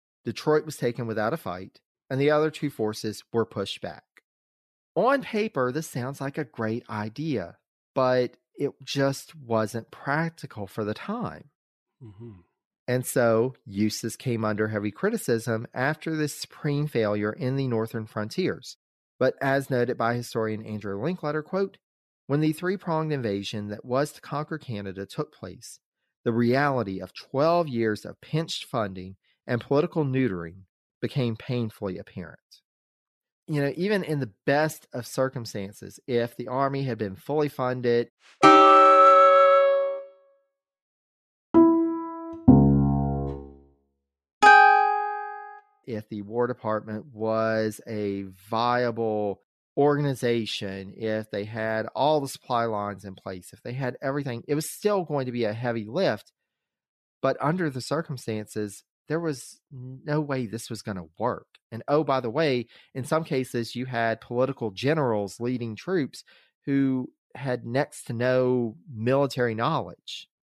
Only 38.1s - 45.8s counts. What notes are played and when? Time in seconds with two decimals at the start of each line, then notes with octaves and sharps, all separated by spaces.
38.43 D#4 G4 C#5 E6
41.54 E4
42.48 C#2
44.43 G#4 G5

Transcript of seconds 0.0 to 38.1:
Detroit was taken without a fight, and the other two forces were pushed back. On paper, this sounds like a great idea, but it just wasn't practical for the time. Mm-hmm. And so Eustis came under heavy criticism after this supreme failure in the northern frontiers. But as noted by historian Andrew Linklater, quote, when the three pronged invasion that was to conquer Canada took place, the reality of 12 years of pinched funding and political neutering became painfully apparent you know, even in the best of circumstances, if the Army had been fully funded,